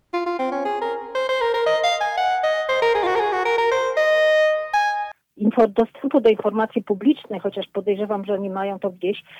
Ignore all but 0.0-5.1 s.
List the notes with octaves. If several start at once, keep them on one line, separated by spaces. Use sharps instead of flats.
F4
F4
C4
C#4
G#4
A#4
C5
C5
A#4
A#4
D#5
F5
G#5
F#5
D#5
C5
A#4
G#4
F4
F#4
A#4
G#4
F#4
A#4
A#4
C5
D#5
G#5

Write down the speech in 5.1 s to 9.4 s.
dostępu do informacji publicznej, chociaż podejrzewam, że oni mają to gdzieś,